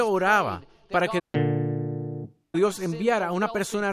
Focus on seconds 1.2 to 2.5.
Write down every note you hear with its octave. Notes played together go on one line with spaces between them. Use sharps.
A#2 D3